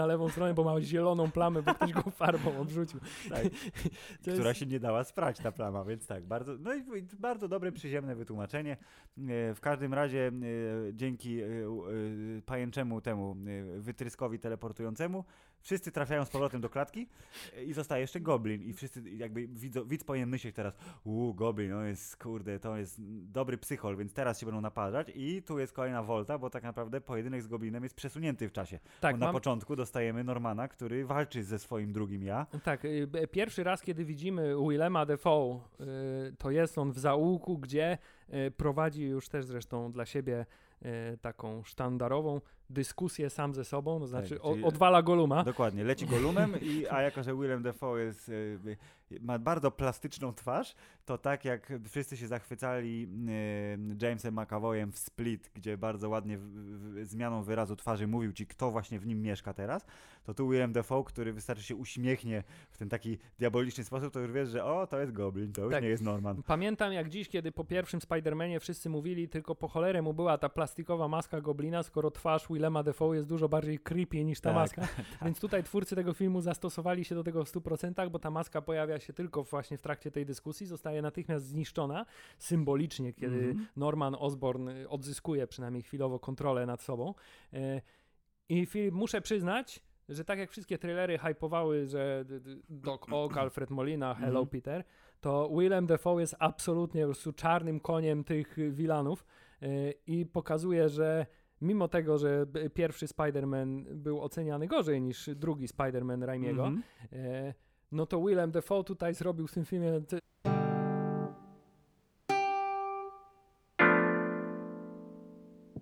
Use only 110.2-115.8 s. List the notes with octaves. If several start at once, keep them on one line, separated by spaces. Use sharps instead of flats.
B2 D3 G3
G4
F3 A3 B3 D4 F4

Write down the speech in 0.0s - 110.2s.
na lewą stronę, bo ma zieloną plamę, bo ktoś go farbą odrzucił. Tak, która jest... się nie dała sprać, ta plama, więc tak, bardzo, no i bardzo dobre, przyziemne wytłumaczenie. E, w każdym razie e, dzięki e, pajęczemu temu y, wytryskowi teleportującemu, wszyscy trafiają z powrotem do klatki i zostaje jeszcze Goblin i wszyscy jakby widz, widz powinien myśleć teraz, uuu, Goblin, no jest, kurde, to jest dobry psychol, więc teraz się będą naparzać i tu jest kolejna volta, bo tak naprawdę pojedynek z Goblinem jest przesunięty w czasie. Tak, na mam... początku dostajemy Normana, który walczy ze swoim drugim ja. Tak, y, pierwszy raz, kiedy widzimy Willema Defoe, y, to jest on w zaułku, gdzie prowadzi już też zresztą dla siebie taką sztandarową dyskusję sam ze sobą, to znaczy tak, odwala Goluma. Dokładnie, leci Golumem, i, a jako, że Willem Dafoe jest, e, ma bardzo plastyczną twarz, to tak jak wszyscy się zachwycali e, Jamesem McAvoyem w Split, gdzie bardzo ładnie w, w, zmianą wyrazu twarzy mówił ci, kto właśnie w nim mieszka teraz, to tu Willem Dafoe, który wystarczy się uśmiechnie w ten taki diaboliczny sposób, to już wiesz, że o, to jest Goblin, to już tak. nie jest Norman. Pamiętam jak dziś, kiedy po pierwszym Spider-Manie wszyscy mówili, tylko po cholerę mu była ta plastikowa maska Goblina, skoro twarz Willema Defoe jest dużo bardziej creepy niż ta tak, maska. Tak. Więc tutaj twórcy tego filmu zastosowali się do tego w 100%, bo ta maska pojawia się tylko właśnie w trakcie tej dyskusji, zostaje natychmiast zniszczona symbolicznie, kiedy mm -hmm. Norman Osborn odzyskuje przynajmniej chwilowo kontrolę nad sobą. E, I Filip, muszę przyznać, że tak jak wszystkie trailery hypowały, że Doc Ock, Alfred Molina, Hello mm -hmm. Peter, to Willem Dafoe jest absolutnie po prostu czarnym koniem tych wilanów e, i pokazuje, że mimo tego, że pierwszy Spider-Man był oceniany gorzej niż drugi Spider-Man Raimiego, mm -hmm no to Willem Dafoe tutaj zrobił w tym filmie